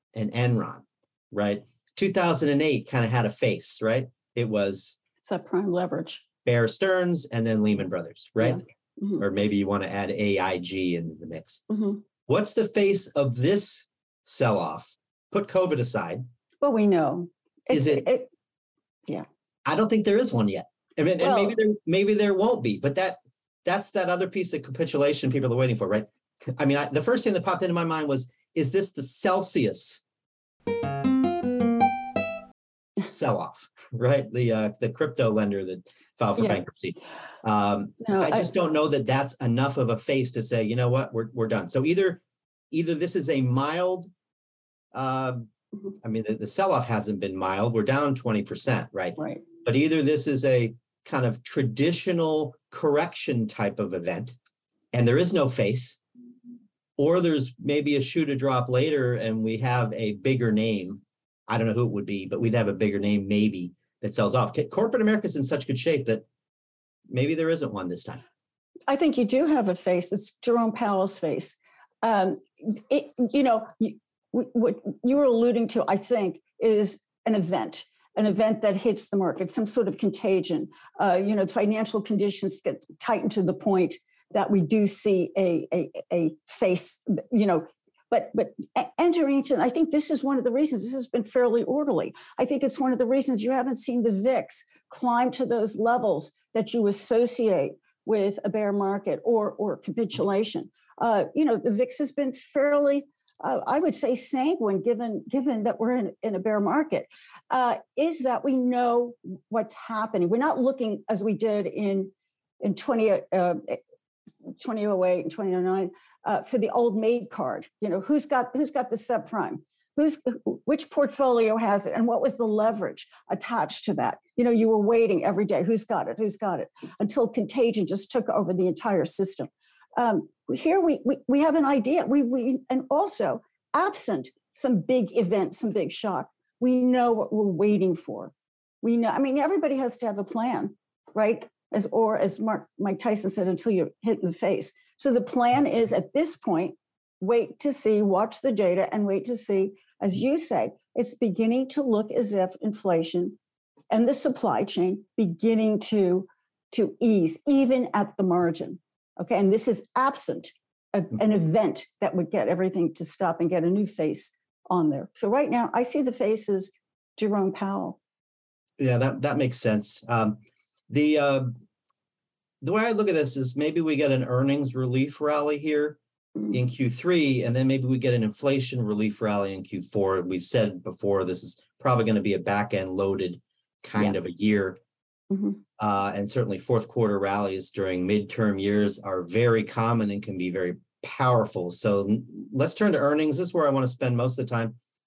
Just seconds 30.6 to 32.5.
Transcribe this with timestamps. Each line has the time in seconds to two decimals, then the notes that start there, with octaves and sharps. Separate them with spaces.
30.67 A#4
30.83 C#3
31.04 C4
31.24 F4
31.43 B3
31.60 A#3
31.80 G5
32.16 E5